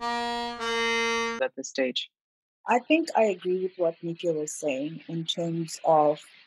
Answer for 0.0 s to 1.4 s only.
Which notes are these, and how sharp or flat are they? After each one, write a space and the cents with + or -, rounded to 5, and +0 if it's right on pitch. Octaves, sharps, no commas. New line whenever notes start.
A#3 +30
A#3 -20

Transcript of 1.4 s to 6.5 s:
at this stage? I think I agree with what Nikia was saying in terms of